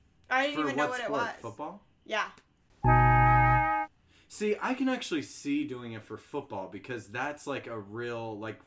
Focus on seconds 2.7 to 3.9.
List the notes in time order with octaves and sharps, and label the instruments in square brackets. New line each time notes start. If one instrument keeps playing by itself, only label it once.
[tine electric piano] G1 B2 A5 [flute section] D#4 G#5